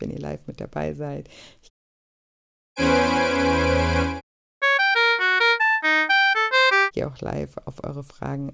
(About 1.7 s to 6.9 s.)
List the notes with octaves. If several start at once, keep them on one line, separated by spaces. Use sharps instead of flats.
E2 C#4 B4 C5 G#5 D7
C#5
G5
A#4
F#4
A#4
A5
D#4
G5
A4
C5
G4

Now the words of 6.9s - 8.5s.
gehe auch live auf eure Fragen